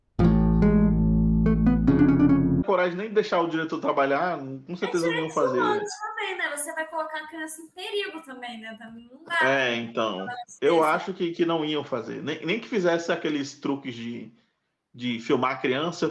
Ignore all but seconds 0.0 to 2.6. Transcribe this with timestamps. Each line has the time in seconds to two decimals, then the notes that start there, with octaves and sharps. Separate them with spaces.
0.19 A1 F3
0.24 A2
0.62 G#3
1.46 A3
1.66 B3
1.87 F1 F2 C#3 C#4
1.99 D4
2.09 C#4
2.20 D4
2.29 C#4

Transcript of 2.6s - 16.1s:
coragem nem de deixar o diretor trabalhar, com certeza é não iam fazer. também, né? Você vai colocar a criança em perigo também, né? Não dá. É, então. Eu acho que, que não iam fazer. Nem, nem que fizesse aqueles truques de de filmar a criança,